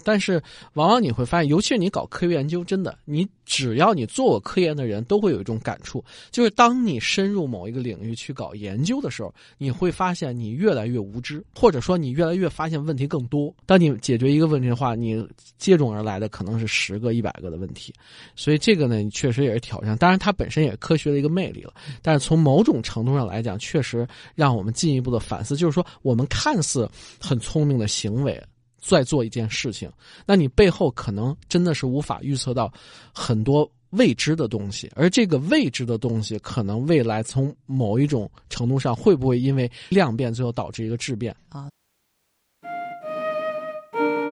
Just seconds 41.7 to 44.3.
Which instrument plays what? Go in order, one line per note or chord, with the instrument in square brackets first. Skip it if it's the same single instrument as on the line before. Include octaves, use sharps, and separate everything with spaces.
[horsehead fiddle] F5
D#5
D4 A#4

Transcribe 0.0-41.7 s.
但是往往你会发现，尤其是你搞科学研究，真的，你只要你做过科研的人都会有一种感触，就是当你深入某一个领域去搞研究的时候，你会发现你越来越无知，或者说。你越来越发现问题更多。当你解决一个问题的话，你接踵而来的可能是十个、一百个的问题。所以这个呢，确实也是挑战。当然，它本身也科学的一个魅力了。但是从某种程度上来讲，确实让我们进一步的反思，就是说，我们看似很聪明的行为，在做一件事情，那你背后可能真的是无法预测到很多。未知的东西，而这个未知的东西，可能未来从某一种程度上，会不会因为量变，最后导致一个质变啊？